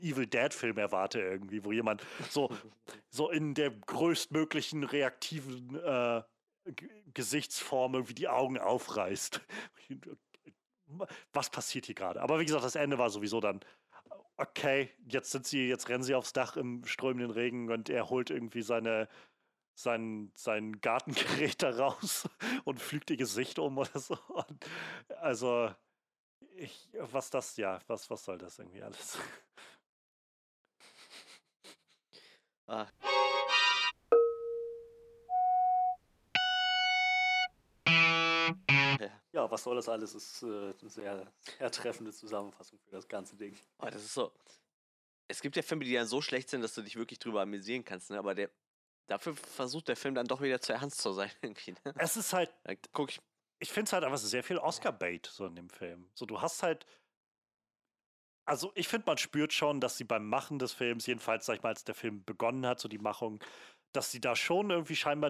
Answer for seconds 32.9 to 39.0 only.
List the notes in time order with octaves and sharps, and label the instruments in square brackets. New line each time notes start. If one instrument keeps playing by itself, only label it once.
[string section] G4 G#4 C5 C#5 A#5 C#6
B5 D6 D#6 F6 G6 A#6
[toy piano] A#4
[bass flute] F#5
[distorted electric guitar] F#5
E3
C#3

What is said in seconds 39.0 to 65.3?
ja. Ja, was soll das alles? Ist äh, eine sehr, sehr treffende Zusammenfassung für das ganze Ding. Oh, das ist so. Es gibt ja Filme, die dann so schlecht sind, dass du dich wirklich drüber amüsieren kannst, ne? aber der, dafür versucht der Film dann doch wieder zu ernst zu sein. Irgendwie, ne? Es ist halt. Guck ich ich finde es halt einfach sehr viel Oscar-Bait so in dem Film. So, du hast halt. Also, ich finde, man spürt schon, dass sie beim Machen des Films, jedenfalls, sag ich mal, als der Film begonnen hat, so die Machung, dass sie da schon irgendwie scheinbar